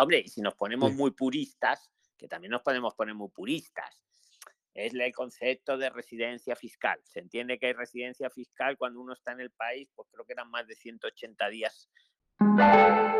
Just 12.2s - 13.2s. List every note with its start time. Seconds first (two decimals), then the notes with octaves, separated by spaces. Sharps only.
12.41 G#3
12.58 B4 D5 F5 A5
12.72 A4 G5
12.89 A4